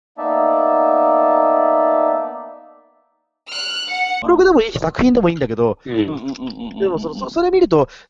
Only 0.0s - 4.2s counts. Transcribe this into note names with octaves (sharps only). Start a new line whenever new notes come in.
A#3 B3 D#4 D5 E5 A5
F6 F#6
F#5 C#7